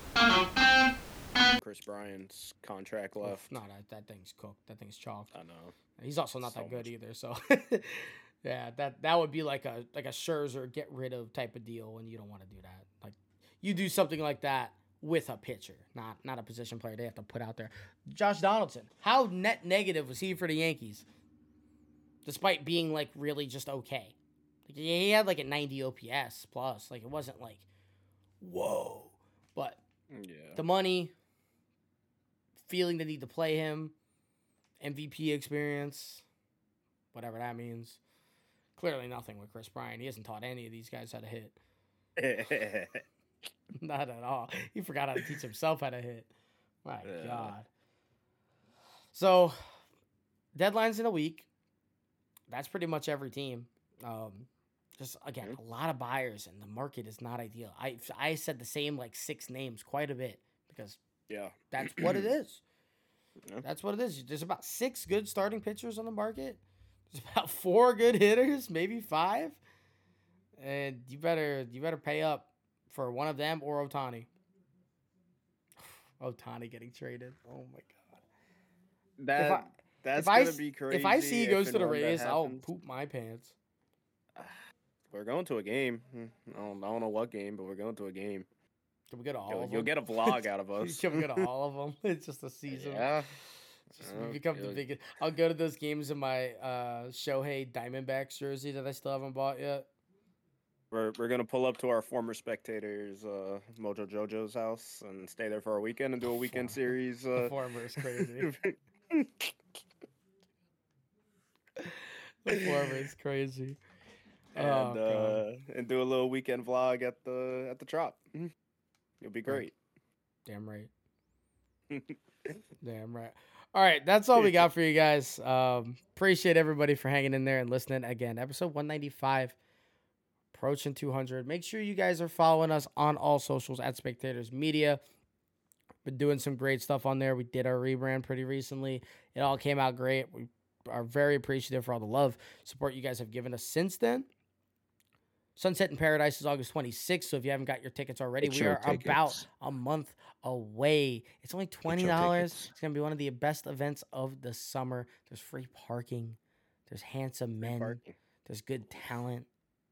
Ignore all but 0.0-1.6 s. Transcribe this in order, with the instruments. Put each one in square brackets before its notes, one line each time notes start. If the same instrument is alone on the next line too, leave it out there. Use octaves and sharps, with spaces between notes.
[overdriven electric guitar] A#3
F#3
C4
B3